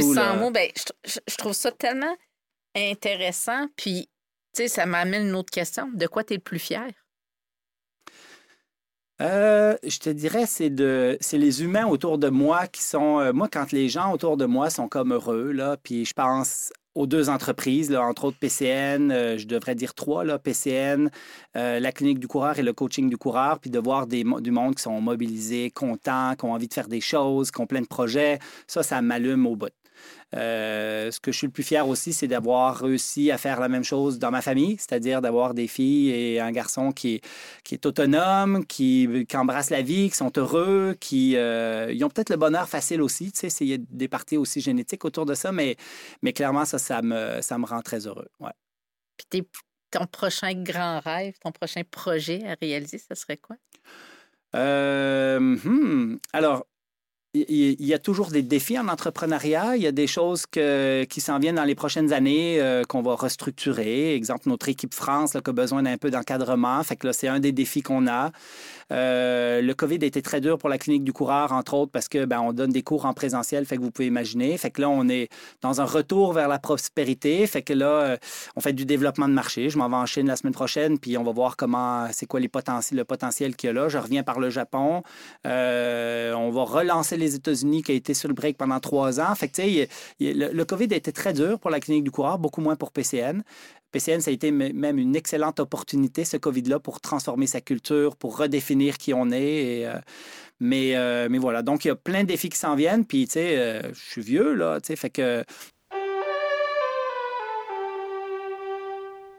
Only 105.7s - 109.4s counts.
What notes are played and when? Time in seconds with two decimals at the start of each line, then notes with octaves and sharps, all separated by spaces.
105.92 G4
106.21 D5
106.81 C5
107.10 B4
107.39 A4
107.69 G4
107.98 G4
108.58 G4